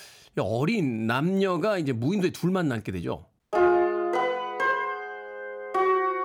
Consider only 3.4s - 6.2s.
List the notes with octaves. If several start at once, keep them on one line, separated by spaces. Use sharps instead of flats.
G#3 F4
B4 F#5
C5
F#4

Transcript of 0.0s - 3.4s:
어린 남녀가 이제 무인도에 둘만 남게 되죠.